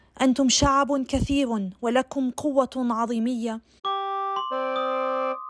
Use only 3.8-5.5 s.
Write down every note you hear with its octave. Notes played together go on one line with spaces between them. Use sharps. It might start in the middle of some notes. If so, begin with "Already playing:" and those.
G4 D6
C6
C4 C5 D5
D#6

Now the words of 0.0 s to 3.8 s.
أنتم شعب كثير ولكم قوة عظيمية